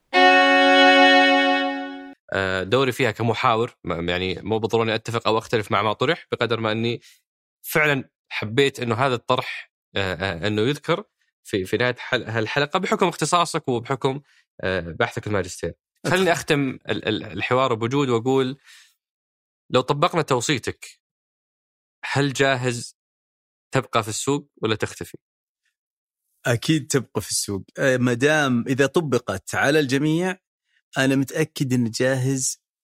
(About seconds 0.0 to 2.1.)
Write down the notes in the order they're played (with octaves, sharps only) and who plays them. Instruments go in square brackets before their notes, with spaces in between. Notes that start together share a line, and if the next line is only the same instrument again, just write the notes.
[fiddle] C#4 F#4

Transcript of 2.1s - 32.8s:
آه، دوري فيها كمحاور يعني مو بالضروره أتفق أو أختلف مع ما طرح بقدر ما إني فعلا حبيت إنه هذا الطرح آه، آه، إنه يذكر في في نهاية حل- هالحلقة بحكم اختصاصك وبحكم آه، بحثك الماجستير. خليني أختم ال- ال- الحوار بوجود وأقول لو طبقنا توصيتك هل جاهز تبقى في السوق ولا تختفي؟ أكيد تبقى في السوق ما دام إذا طبقت على الجميع أنا متأكد ان جاهز